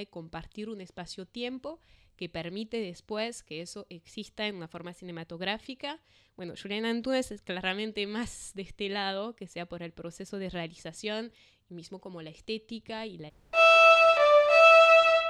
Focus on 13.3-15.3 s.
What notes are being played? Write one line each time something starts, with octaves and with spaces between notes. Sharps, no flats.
E5
D5
E5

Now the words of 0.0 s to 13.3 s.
de compartir un espacio-tiempo que permite después que eso exista en una forma cinematográfica. Bueno, Juliana Antunes es claramente más de este lado, que sea por el proceso de realización, y mismo como la estética y la